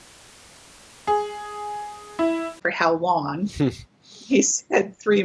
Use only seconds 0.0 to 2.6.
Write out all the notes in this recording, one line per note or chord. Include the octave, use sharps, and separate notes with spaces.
G#4
E4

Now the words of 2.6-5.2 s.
for how long? he said, three